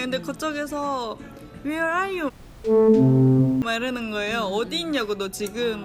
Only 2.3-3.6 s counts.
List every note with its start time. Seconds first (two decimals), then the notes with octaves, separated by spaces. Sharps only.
2.66 A3
2.96 C3